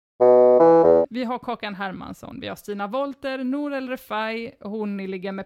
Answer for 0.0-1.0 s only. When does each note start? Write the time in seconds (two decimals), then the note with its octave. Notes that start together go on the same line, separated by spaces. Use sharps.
0.21 B2
0.60 E3
0.84 E2